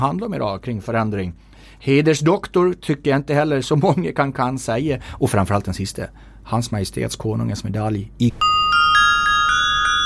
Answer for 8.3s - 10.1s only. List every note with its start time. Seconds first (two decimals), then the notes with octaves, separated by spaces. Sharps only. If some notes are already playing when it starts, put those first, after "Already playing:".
8.41 D#6
8.72 F6
8.95 G#6
9.26 G#6
9.49 F#6
9.85 F#6